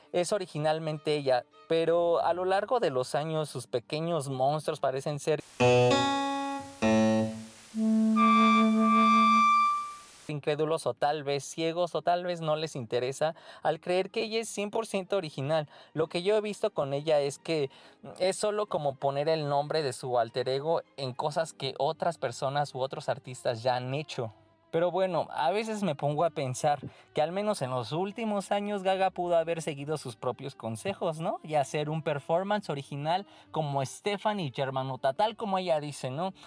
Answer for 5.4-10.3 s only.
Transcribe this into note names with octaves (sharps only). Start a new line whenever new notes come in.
B2
C#4
A2
A3
D6
D6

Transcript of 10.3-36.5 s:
incrédulos o tal vez ciegos o tal vez no les interesa al creer que ella es 100% original. Lo que yo he visto con ella es que es solo como poner el nombre de su alter ego en cosas que otras personas u otros artistas ya han hecho. Pero bueno, a veces me pongo a pensar que al menos en los últimos años Gaga pudo haber seguido sus propios consejos, ¿no? Y hacer un performance original como Stephanie Germanota, tal como ella dice, ¿no?